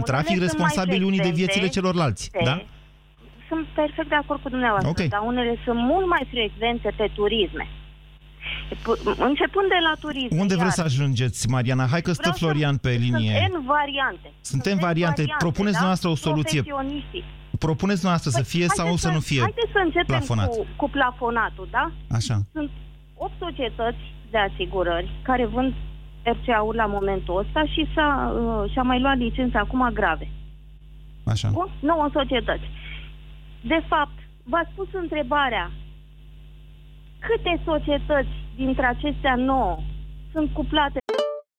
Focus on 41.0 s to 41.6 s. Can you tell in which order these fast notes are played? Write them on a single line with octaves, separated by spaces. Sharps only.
A4 C5 D5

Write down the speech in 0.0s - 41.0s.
Daunele trafic sunt mai responsabili unii de frecvente. viețile celorlalți. Este. Da? Sunt perfect de acord cu dumneavoastră. Ok. Daunele sunt mult mai frecvente pe turisme. P- Începând de la turism. Unde vreți să ajungeți, Mariana? Hai că stă Vreau să- Florian pe linie. Sunt N variante. Suntem variante. Propuneți da? noastră o soluție. Profesioniștii. Propuneți noastră să fie sau Haideți să nu fie Haideți să începem plafonat. cu, cu plafonatul, da? Așa. Sunt 8 societăți de asigurări care vând RCA-uri la momentul ăsta și s-a, uh, și-a mai luat licențe acum grave. Așa. Bun? 9 societăți. De fapt, v-ați pus întrebarea câte societăți dintre acestea 9 sunt cuplate